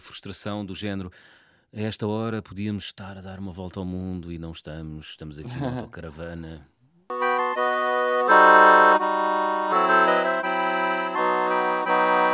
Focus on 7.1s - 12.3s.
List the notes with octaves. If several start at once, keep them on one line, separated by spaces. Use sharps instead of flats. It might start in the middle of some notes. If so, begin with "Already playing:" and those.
Already playing: B3 F#4
G5 B5
A5 C6
B3 F#4 B4 D#5
G3 D#4 F#4 A4 C5
G3 D#4 F#4
F#3 C4 E4 F#4 A4
A4 C5
B4 D#5
C5 E5
F#3 C4 E4 G5 B5
F#3 B3 D#4 F#4 A5 C6
G5 B5
F#3 B3 D#4 F#4 G5 B5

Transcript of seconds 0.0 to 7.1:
frustração do género? A esta hora podíamos estar a dar uma volta ao mundo e não estamos, estamos aqui na autocaravana.